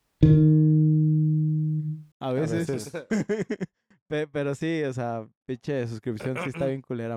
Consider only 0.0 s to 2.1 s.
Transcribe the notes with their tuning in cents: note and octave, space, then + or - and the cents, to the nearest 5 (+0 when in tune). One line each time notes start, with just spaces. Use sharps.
D#3 -10